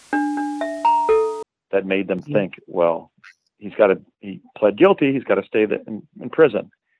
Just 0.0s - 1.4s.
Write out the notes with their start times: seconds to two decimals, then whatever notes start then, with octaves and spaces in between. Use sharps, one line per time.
0.13 D4
0.37 D4
0.61 E5
0.85 A#5
1.09 A4